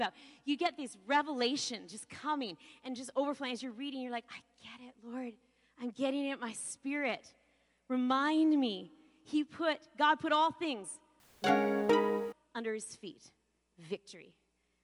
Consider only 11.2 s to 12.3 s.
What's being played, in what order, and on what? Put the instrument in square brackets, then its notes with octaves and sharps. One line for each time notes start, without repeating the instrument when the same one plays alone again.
[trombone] G#3 [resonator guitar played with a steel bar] C#4 A#4 C#5 [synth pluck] F5 F#5
[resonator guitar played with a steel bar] D#4 [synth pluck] A#4 B5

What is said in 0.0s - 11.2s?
about. You get this revelation just coming and just overflowing as you're reading. You're like, I get it, Lord. I'm getting it my spirit. Remind me. He put, God put all things